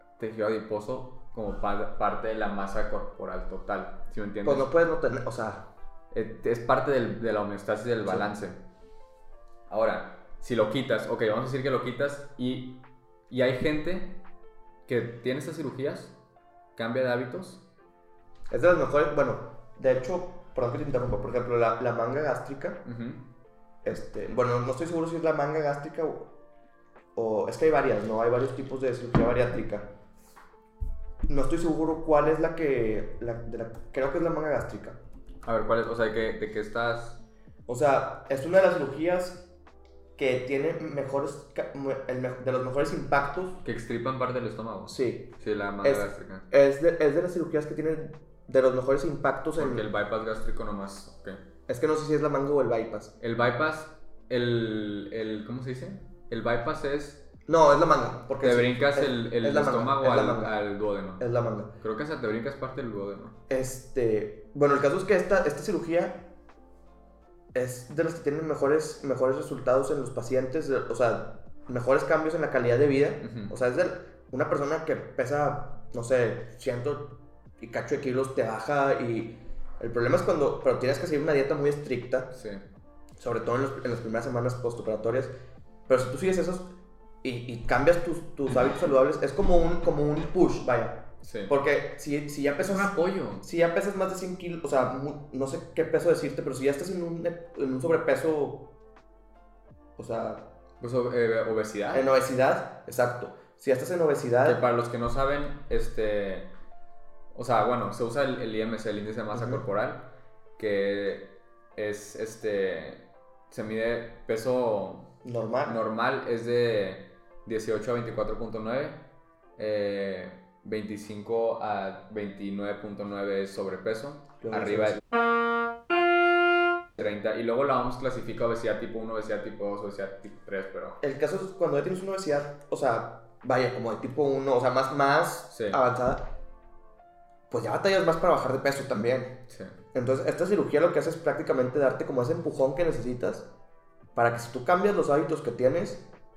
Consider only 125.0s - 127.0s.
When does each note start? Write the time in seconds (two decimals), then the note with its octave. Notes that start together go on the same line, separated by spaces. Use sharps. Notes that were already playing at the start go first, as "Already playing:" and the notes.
125.13 A#3
125.91 F4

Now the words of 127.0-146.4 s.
30, y luego la OMS clasifica obesidad tipo 1, obesidad tipo 2, obesidad tipo 3, pero. El caso es cuando ya tienes una obesidad, o sea, vaya, como de tipo 1, o sea, más, más Sí. avanzada, pues ya batallas más para bajar de peso también. Sí. Entonces, esta cirugía lo que hace es prácticamente darte como ese empujón que necesitas para que si tú cambias los hábitos que tienes,